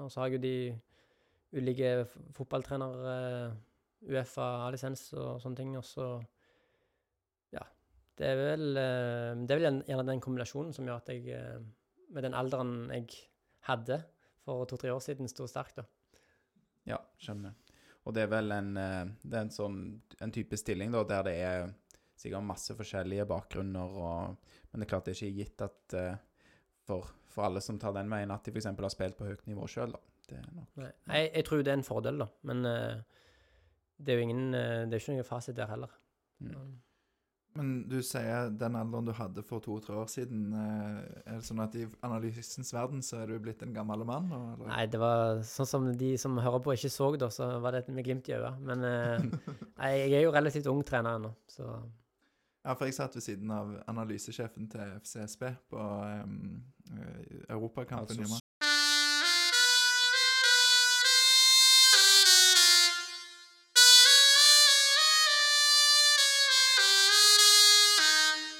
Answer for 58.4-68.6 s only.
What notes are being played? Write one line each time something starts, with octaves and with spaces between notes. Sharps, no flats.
D4
F4
B4
C5
B4
C5
G4
F#4
F4
B4
C#5
D5
C#5
D#5
D5
C#5
C5
G4
G#4
G#4
D#4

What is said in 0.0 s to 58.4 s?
Og så har jeg jo de ulike fotballtrenere, fotballtrener... eh, Uefa-lisens og sånne ting. Og så Ja. Det er vel, uh, det er vel gjerne- den kombinasjonen som gjør at jeg, med den alderen jeg hadde for to-tre år siden, sto sterkt, da. Ja, skjønner. Og det er vel en, eh, er en sånn en type stilling da, der det er sikkert masse forskjellige bakgrunner, og, men det er klart det er ikke gitt at eh, for, for alle som tar den veien, at de f.eks. har spilt på høyt nivå sjøl, jeg, jeg tror det er en fordel, da. Men eh, det er jo ingen Det er ikke noen fasit der heller. mm. Men du sier den alderen du hadde for to-tre år siden. eh, Er det sånn at i analysens verden så er du blitt en gammel mann? Eller? Nei, det var sånn som de som hører på, ikke så, da, så var det med glimt i øyet. Men eh, nei, jeg er jo relativt ung trener ennå, så Ja, for jeg satt ved siden av analysesjefen til FCSB på um, Europakampen Altså hjemme.